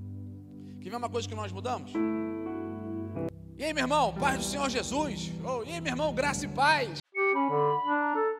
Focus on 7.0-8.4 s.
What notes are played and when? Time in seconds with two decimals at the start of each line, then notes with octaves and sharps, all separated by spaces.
7.15 G4 C#7
7.34 C#4 B5
7.50 D3
7.84 D4
8.00 A#5
8.16 A4